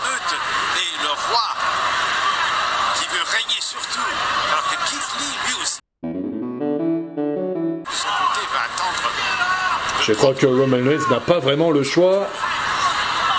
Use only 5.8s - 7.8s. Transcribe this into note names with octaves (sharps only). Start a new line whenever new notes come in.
E2
F#2
G#2
A2
B2
D3
E3
D3
F#3
E3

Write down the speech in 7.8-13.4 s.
de son côté, va attendre. Je crois que Roman Reigns n'a pas vraiment le choix.